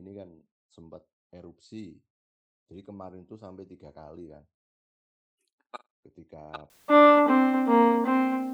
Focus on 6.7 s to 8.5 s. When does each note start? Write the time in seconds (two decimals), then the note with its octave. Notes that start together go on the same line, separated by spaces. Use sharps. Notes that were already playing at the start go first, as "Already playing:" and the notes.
6.90 D4
7.29 C4
7.68 A#3
8.06 C4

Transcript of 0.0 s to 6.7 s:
ini kan sempat erupsi jadi kemarin itu sampai tiga kali kan ketika